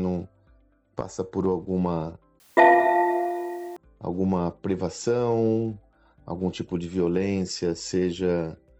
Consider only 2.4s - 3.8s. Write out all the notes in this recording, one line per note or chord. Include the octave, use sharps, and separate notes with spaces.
F4 E5 F5 A5